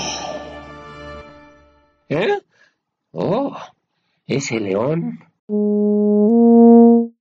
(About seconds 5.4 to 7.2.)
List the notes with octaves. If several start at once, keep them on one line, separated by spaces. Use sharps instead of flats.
G#3
A#3